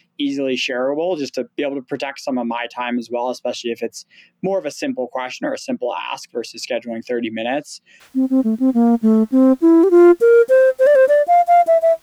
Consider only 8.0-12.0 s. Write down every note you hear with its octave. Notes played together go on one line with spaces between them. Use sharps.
C4
C4
A3
C4
A#3
A3
C4
E4
G4
F4
A#4
C5
C5
D5
C5
D5
F5
F5
E5
E5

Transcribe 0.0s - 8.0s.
easily shareable, just to be able to protect some of my time as well, especially if it's more of a simple question or a simple ask versus scheduling 30 minutes.